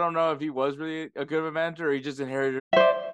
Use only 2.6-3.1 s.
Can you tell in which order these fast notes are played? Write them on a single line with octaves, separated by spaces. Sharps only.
E5 C5 D5